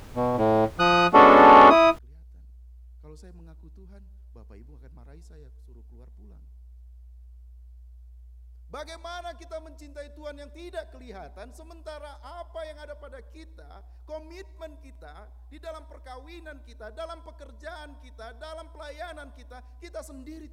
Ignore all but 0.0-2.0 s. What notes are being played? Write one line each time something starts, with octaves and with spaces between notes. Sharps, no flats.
B2
A2
F3 D#6 F#6
G#3 B3 C#4 D4 F#4 A4
E4 D#6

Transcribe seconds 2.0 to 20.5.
kelihatan. Kalau saya mengaku Tuhan, Bapak Ibu akan marahi saya, suruh keluar pulang. Bagaimana kita mencintai Tuhan yang tidak kelihatan, sementara apa yang ada pada kita, komitmen kita di dalam perkawinan kita, dalam pekerjaan kita, dalam pelayanan kita, kita sendiri